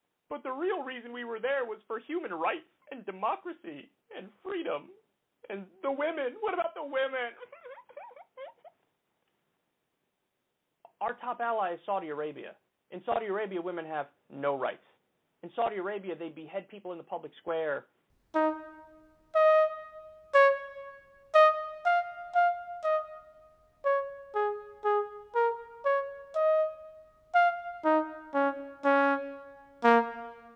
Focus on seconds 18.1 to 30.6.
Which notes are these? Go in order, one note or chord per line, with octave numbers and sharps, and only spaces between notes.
D#4
D#5
C#5
D#5
F5
F5
D#5
C#5
G#4
G#4
A#4
C#5
D#5
F5
D#4
C#4
C#4
A#3